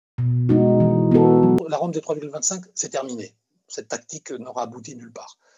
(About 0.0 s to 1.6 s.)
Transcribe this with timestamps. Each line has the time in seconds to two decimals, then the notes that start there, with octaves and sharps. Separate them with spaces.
0.18 B2
0.49 G#3 D#4 F#4
0.80 E3
1.11 B3 F#4 A4
1.43 F#3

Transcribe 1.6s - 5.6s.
la, rampe des 3,25, c'est terminé. Cette tactique n'aura abouti nulle part.